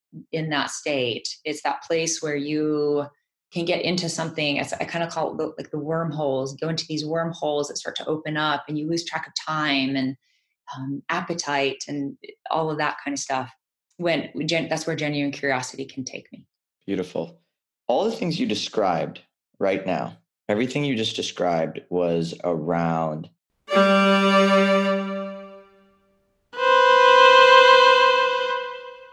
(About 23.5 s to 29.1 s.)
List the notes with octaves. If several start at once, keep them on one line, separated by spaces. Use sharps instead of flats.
G3 D5
B4 C5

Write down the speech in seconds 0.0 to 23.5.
in that state. It's that place where you can get into something. I kind of call it like the wormholes. Go into these wormholes that start to open up, and you lose track of time and um, appetite and all of that kind of stuff when that's where genuine curiosity can take me. Beautiful. all the things you described right now, everything you just described was around